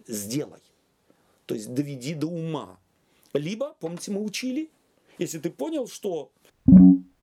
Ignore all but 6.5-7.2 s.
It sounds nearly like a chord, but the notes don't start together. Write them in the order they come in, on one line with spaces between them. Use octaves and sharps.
C4 F#3 A3 C#4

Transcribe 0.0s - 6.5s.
сделай. То есть доведи до ума. Либо, помните, мы учили, если ты понял, что